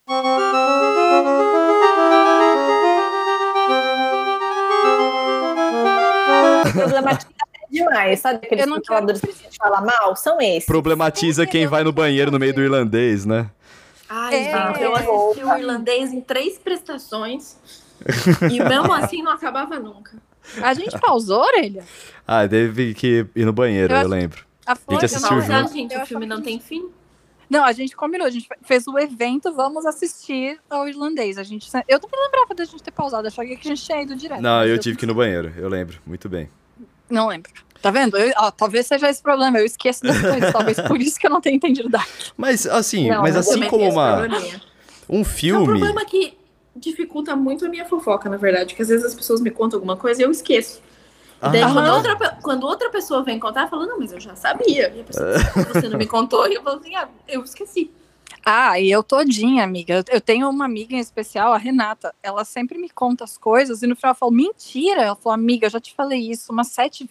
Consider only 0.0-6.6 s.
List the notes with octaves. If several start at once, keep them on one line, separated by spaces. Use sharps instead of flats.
C4 C#6
C4 C#6
G4 F6
C4 E6
C#4
G#4
F4
C#4
C#4
G#4
E4
G#4
G4 A#5
E4
G4 G5
E4 G#5
G#4 A#5
C#4
G#4
F4
G4
G4
G4
G4
G4 G5
C4 G5
C4
C4
G4
G4
G4 A#5
G#5
G4
G#4 C#6
C4 E6
C4 C6
C4
G4
E4
E4 G#5
A#3
G4 G5
G4 F5
G4 G5
C#4 A#5
E4 G#5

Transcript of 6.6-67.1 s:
gente que problematiza demais, sabe? Aqueles Eu não quero- controladores que a gente fala mal, são esses. Problematiza quem vai no banheiro no meio do irlandês, né? Ai, É. gente, eu assisti o irlandês em três prestações. e mesmo assim não acabava nunca. A gente pausou, orelha? Ah, teve que ir no banheiro, Eu eu lembro. A gente Flor- assistiu eu junto. não- Mas, gente, eu o filme não a tem gente- fim. Não, a gente combinou, a gente fez o evento, vamos assistir ao irlandês. A gente, eu também lembrava da gente ter pausado, achava que a gente tinha ido direto. Não, eu tive que ir no banheiro, eu lembro, muito bem. Não lembro. Tá vendo? Eu- ó, talvez seja esse problema, eu esqueço das coisas, talvez por isso que eu não tenha entendido Dark. Mas assim, Não, mas assim como uma, probleminha. um É um filme. problema que dificulta muito a minha fofoca, na verdade. Que às vezes as pessoas me contam alguma coisa e eu esqueço. E daí, Ah. quando, outra, quando outra pessoa vem contar, fala, não, mas eu já sabia. E a pessoa, você não me contou. E eu falo assim, ah, eu esqueci. Ah, e eu todinha, amiga. Eu- tenho uma amiga em especial, a Renata. Ela sempre me conta as coisas e no final eu falo, mentira. Ela falou, amiga, eu já te falei isso umas sete